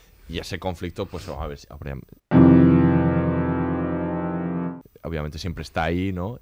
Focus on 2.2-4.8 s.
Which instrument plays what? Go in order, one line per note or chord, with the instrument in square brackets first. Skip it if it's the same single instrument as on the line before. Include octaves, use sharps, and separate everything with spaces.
[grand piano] F2 C3 D#3 E3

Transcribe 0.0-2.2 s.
Y ese conflicto, pues a ver, obvia-